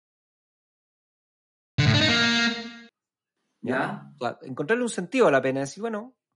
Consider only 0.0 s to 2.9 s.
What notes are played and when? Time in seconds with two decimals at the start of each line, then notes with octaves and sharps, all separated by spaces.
1.79 D3
1.86 A2
1.94 D4
2.01 D#4
2.08 A#3